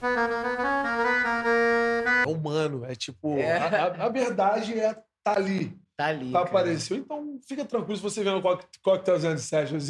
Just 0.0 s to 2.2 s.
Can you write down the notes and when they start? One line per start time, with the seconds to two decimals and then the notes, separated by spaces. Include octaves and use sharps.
0.02 B3
0.16 A#3
0.30 A#3
0.43 B3
0.58 B3
0.63 C#4
0.84 A#3 A#4
0.98 A#4
1.04 B3 B4
1.24 A#3 A#4
1.44 A#3 A#4
2.05 B3 B4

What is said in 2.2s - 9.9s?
humano. É tipo, É. A, a- a verdade é tá ali, tá ali. tá apareceu. Então fica tranquilo se você vê no Cock- Cocktails and Sessions